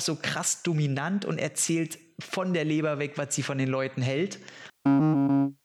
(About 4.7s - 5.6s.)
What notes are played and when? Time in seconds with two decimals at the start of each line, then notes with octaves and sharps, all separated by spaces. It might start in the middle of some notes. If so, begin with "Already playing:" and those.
4.85 C#3
5.00 D#3
5.14 C#3
5.29 C#3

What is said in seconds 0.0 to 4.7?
so krass dominant und erzählt von der Leber weg, was sie von den Leuten hält.